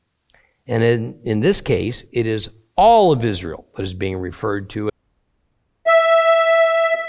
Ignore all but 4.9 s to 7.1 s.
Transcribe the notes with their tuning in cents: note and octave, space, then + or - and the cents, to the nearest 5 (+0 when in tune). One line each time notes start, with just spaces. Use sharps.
E5 +0